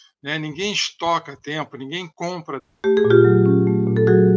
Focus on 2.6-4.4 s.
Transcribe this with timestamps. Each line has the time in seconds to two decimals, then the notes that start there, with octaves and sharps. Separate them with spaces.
2.84 A3 G4
2.97 G#4
3.05 A#2
3.10 F4 G4
3.24 F#3
3.46 C#4
3.67 A3
3.87 A#2
3.96 A4
4.07 F#3 F#4 G#4